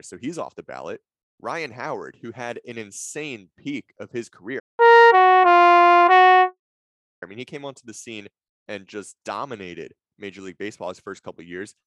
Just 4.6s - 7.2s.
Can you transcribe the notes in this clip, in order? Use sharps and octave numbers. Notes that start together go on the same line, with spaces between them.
A#4
F#4
F4
F#4